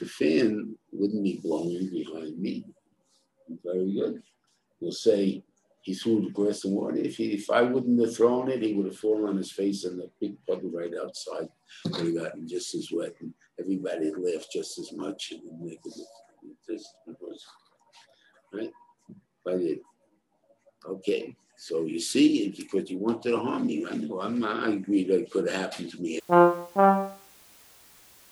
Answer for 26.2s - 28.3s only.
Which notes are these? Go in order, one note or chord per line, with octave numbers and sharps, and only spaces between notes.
F3
G3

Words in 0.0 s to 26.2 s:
the fan wouldn't be blowing behind me, very good. We'll say he threw the glass of water. If he, if I wouldn't have thrown it, he would have fallen on his face in the big puddle right outside. Would have gotten just as wet, and everybody laughed just as much. And could just because, right? But it, okay. So you see, because you wanted to harm me. I know. I'm I agreed that it could have happened to me